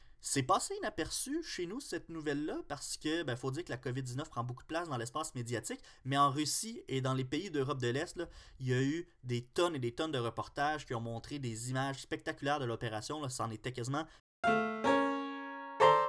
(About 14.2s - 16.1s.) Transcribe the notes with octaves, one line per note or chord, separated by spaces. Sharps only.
A3 F5
C#4 A#4 C#5
A4 C5 D5 A#5 C6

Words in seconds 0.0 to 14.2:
C'est passé inaperçu chez nous cette nouvelle-là parce que ben, faut dire que la COVID-19 prend beaucoup de place dans l'espace médiatique, mais en Russie et dans les pays d'Europe de l'Est, il y a eu des tonnes et des tonnes de reportages qui ont montré des images spectaculaires de l'opération. C'en était quasiment